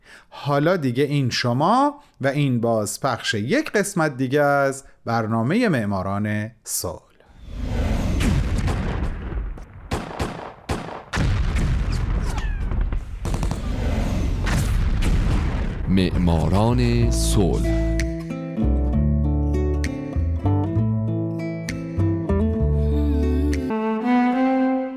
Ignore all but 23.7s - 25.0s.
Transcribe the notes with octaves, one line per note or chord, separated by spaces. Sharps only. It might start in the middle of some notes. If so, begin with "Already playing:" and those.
Already playing: A3
B3
C4